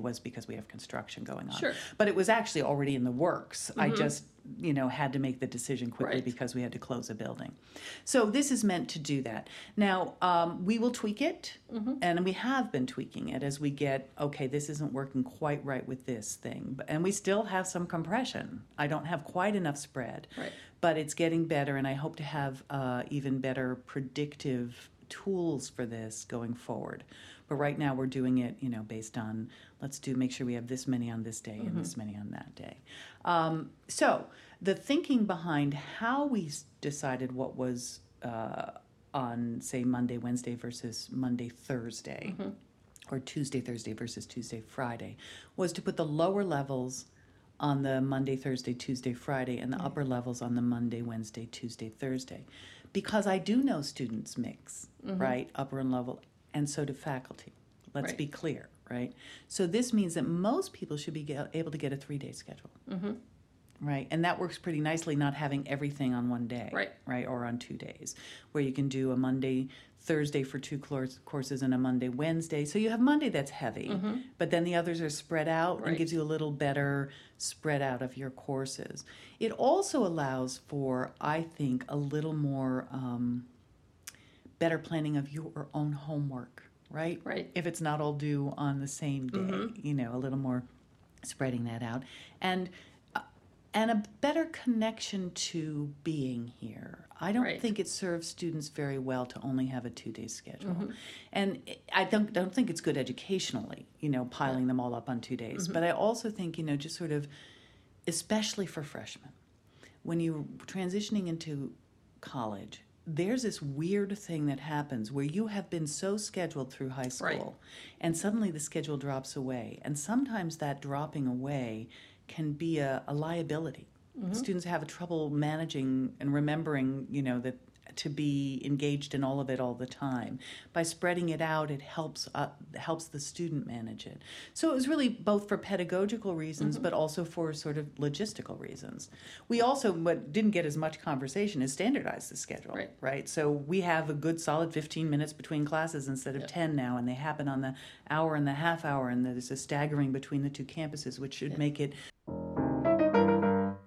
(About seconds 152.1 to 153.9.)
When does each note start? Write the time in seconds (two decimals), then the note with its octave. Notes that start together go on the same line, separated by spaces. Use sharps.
152.27 E1
152.56 D2 C3 D#3
152.85 G1 E4 E5
152.99 D#4 D#5
153.13 G2 E3 A#4
153.28 A#4
153.42 G2 A#4